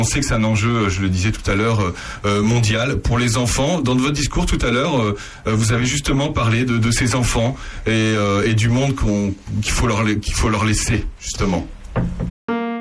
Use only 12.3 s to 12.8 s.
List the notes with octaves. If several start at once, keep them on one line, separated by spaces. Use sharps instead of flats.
A#3